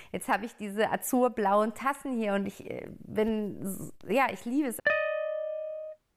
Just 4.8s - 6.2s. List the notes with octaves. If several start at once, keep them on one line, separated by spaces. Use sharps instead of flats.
D5 D#5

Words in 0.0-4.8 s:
jetzt habe ich diese azurblauen Tassen hier und ich äh, bin, ja, ich liebe es